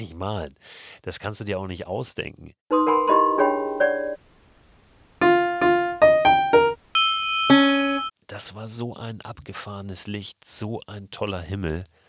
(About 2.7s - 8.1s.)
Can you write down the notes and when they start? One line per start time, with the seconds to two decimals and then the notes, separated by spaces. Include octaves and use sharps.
2.71 D#4 B4 C6 D#6
2.87 A#4 F#5 G#5 B5 C6
3.08 E4 G4 D#5 B5 C6
3.38 D4 G#4 C#5 G5 B5
3.80 C#5 D5 F#5
5.21 F4
5.61 F4
6.02 D#5
6.25 G5
6.53 A#4
6.95 E6 D#7 G7
7.50 C#4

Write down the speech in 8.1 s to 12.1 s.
Das war so ein abgefahrenes Licht, so ein toller Himmel